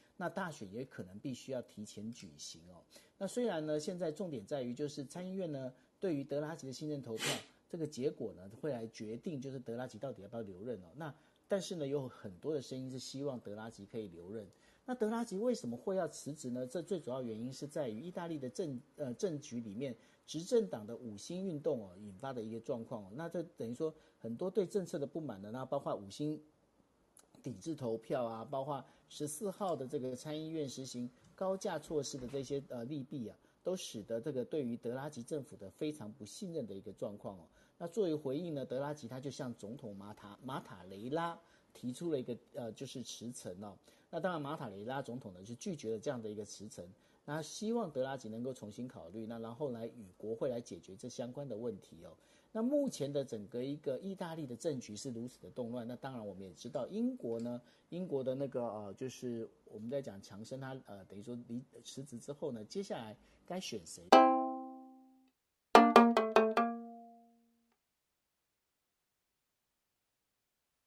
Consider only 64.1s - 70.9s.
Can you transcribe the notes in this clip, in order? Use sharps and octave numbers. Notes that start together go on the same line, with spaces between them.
C4 E4
A#3 D4
A#3
A3
A3
A#3